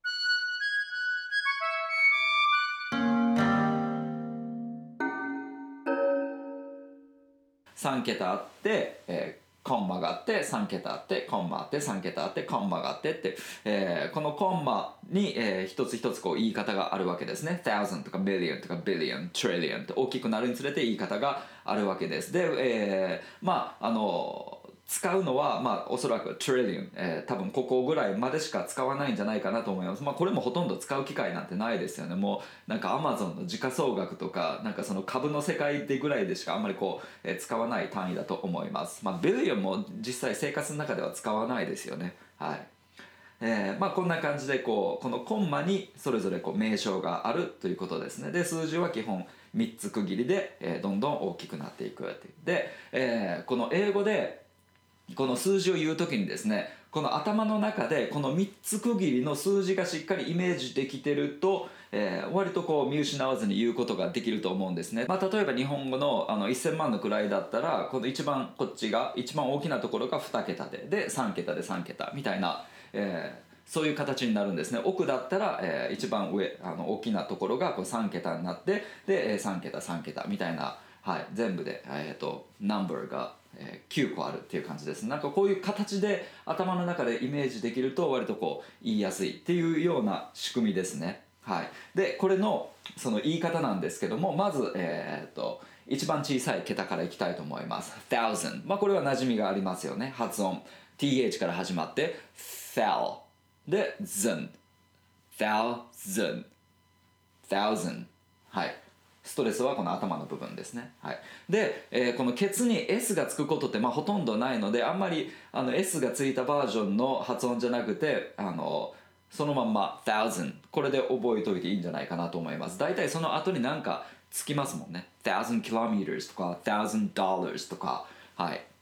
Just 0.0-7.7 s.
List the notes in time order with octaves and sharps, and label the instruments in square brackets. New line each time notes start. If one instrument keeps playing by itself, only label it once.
[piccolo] F#6
G#6
F#6
G#6
C#6
E5
C#7
D6
F#6
[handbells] A#3 [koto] C#4
[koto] D#3 G3 C4
[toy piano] C#4 E4 G#4 F#5
C#4 D4 E4 A#4 C#5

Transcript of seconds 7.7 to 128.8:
3桁あって、えーコンマがあって3桁あってコンマあって3桁あってコンマがあってって、えー、このコンマに、えー、一つ一つこう言い方があるわけですね。thousand とか billion とか billion trillion って大きくなるにつれて言い方があるわけです。で、えー、まああの使うのは、まあ、おそらく trillion、えー、多分ここぐらいまでしか使わないんじゃないかなと思います。まあ、これもほとんど使う機会なんてないですよね。もう、なんか Amazon の時価総額とか、なんかその株の世界でぐらいでしかあんまりこう、えー、使わない単位だと思います。まあ、ビリオンも実際生活の中では使わないですよね。はい。えー、まあこんな感じでこうこのコンマにそれぞれこう名称があるということですねで数字は基本3つ区切りで、えー、どんどん大きくなっていく で、えー、この英語で この数字を言う時にですねこの頭の中でこの3つ区切りの数字がしっかりイメージできてると、えー、割とこう見失わずに言うことができると思うんですね、まあ、例えば日本語のあの1000万の位だったらこの一番こっちが一番大きなところが2桁でで3桁で3桁みたいな、えーそういう形になるんですね。奥だったら、えー、一番上あの大きなところがこう3桁になってで3桁3桁みたいな、はい、全部で、えーと、ナンバーがえ、9個あるっていう感じです。なんかこういう形で頭の中でイメージできると割とこう言いやすいっていうような仕組みですね。はい。でこれのその言い方なんですけどもまずえー、っと一番小さい桁からいきたいと思います。thousand まあこれは馴染みがありますよね。発音。th から始まって thou で zen thousand thousand はい。ストレスはこの頭の部分ですね。はい、で、えー、このケツに S がつくことってまあほとんどないのであんまりあの S がついたバージョンの発音じゃなくてあの そのまんま thousand これで覚えておいていいんじゃないかなと思います。大体その後になんかつきますもんね。thousand kilometers とか thousand dollars とか はい。